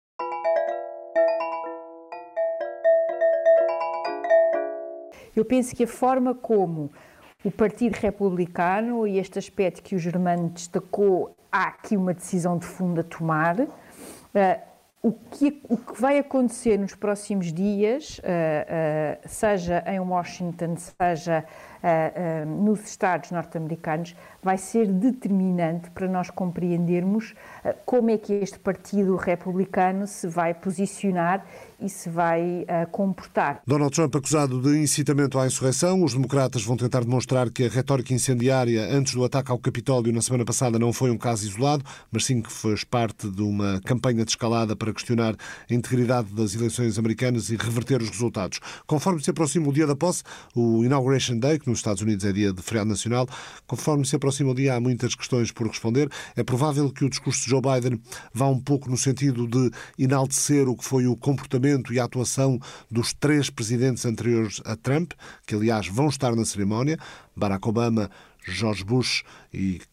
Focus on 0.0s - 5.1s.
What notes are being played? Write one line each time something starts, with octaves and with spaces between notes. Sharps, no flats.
F4 B4 G#5 B5
G#5 B5
E5 G#5
D5 F5
F4 B4 D5 F5
E4 B4 E5 G#5
F5 A5
G#5 B5
G#5 B5
E4 B4
F4 B4 F5 A5
E5 G#5
F4 B4 D5 F5
E5
F4 B4 D5 F5
E5
D5
E5
F4 B4 D5 F5
G#5 B5
G#5 B5
G#5 B5
D4 F4 G#4 C5 F5 A5
F5
E5 G#5
D4 F4 G#4 C5 D5 F5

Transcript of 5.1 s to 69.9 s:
Eu penso que a forma como o Partido Republicano, e este aspecto que o Germano destacou, há aqui uma decisão de fundo a tomar. Uh, o que, o que vai acontecer nos próximos dias, uh, uh, seja em Washington, seja uh, nos Estados norte-americanos, vai ser determinante para nós compreendermos como é que este Partido Republicano se vai posicionar e se vai comportar. Donald Trump acusado de incitamento à insurreição, os democratas vão tentar demonstrar que a retórica incendiária antes do ataque ao Capitólio na semana passada não foi um caso isolado, mas sim que fez parte de uma campanha de escalada para questionar a integridade das eleições americanas e reverter os resultados. Conforme se aproxima o dia da posse, o Inauguration Day, que nos Estados Unidos é dia de feriado nacional, conforme se aproxima o dia, há muitas questões por responder. É provável que o discurso de Joe Biden vá um pouco no sentido de enaltecer o que foi o comportamento e a atuação dos três presidentes anteriores a Trump, que aliás vão estar na cerimónia, Barack Obama, George Bush e